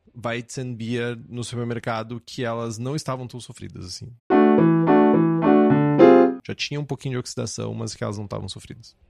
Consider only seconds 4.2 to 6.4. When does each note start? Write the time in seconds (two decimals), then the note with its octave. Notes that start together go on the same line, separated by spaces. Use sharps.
4.30 A3 D4 F#4
4.58 E3
4.87 A3 D4 F#4
5.14 E3
5.42 A3 D4 F#4
5.70 D3
5.98 G3 C4 F4 G#4